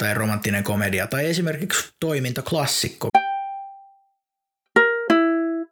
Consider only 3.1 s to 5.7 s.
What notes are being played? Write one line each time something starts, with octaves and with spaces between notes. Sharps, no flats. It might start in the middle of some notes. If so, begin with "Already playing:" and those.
G5
A#4
E4